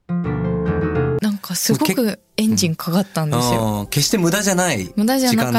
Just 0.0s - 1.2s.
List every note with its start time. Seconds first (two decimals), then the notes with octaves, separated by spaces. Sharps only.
0.09 F3
0.24 D2 B2 A#3 D4 B6
0.44 C5
0.65 E2 D#3 G#3 G6
0.81 E2 D#4 F#4 E6
0.95 C3 A3 D4 G#4 A4 F5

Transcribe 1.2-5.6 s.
なんかすごくエンジンかかったんですよ、うん。決して無駄じゃない無駄じゃなかった。